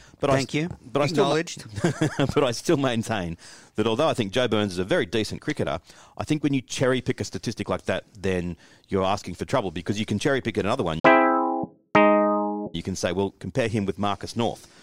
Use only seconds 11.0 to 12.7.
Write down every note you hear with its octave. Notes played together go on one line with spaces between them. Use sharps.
C4 E4 G#4 E5 G5
G#3 D#4 D#5